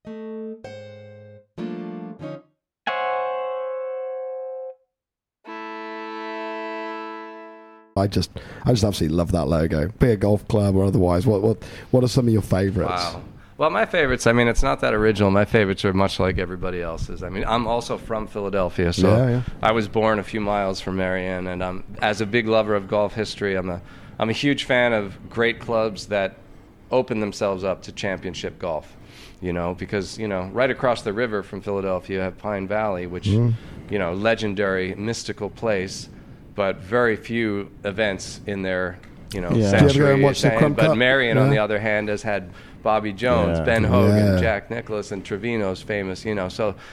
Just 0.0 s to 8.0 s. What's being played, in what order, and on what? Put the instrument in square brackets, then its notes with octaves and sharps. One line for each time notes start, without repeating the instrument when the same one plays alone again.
[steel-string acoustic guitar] A3 D#5
G#2 C5 F#5
F3 G3 A3 A#3 D4 F4
D3 F3 C#4 D#4 C#5
[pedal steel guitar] C5 C#5 E5 F#5 G#5
[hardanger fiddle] A3 E4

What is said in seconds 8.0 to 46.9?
I just, I just absolutely love that logo. Be a golf club or otherwise. What, what, what are some of your favourites? Wow. Well, my favorites, I mean, it's not that original. My favorites are much like everybody else's. I mean, I'm also from Philadelphia, so Yeah, yeah. I was born a few miles from Merion, and um, as a big lover of golf history, I'm a, I'm a huge fan of great clubs that open themselves up to championship golf. You know, because you know, right across the river from Philadelphia, you have Pine Valley, which, Mm-hmm. you know, legendary, mystical place, but very few events in their, you know, Yeah. Do you ever go and watch the but? Merion, on the other hand, has had Bobby Jones, Yeah. Ben Hogan, Yeah. Jack Nicklaus, and Trevino's famous. You know, so